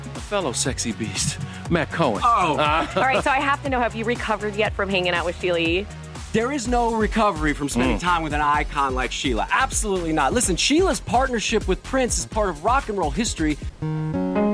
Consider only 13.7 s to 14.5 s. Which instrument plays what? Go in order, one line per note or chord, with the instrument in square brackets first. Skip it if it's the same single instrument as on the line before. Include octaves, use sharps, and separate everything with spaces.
[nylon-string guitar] D#3
F#3 C#4
[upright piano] G#3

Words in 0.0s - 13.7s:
fellow sexy beast, Matt Cohen. Oh. Uh, All right, so I have to know have you recovered yet from hanging out with Sheila E? There is no recovery from spending Mm. time with an icon like Sheila. Absolutely not. Listen, Sheila's partnership with Prince is part of rock and roll history.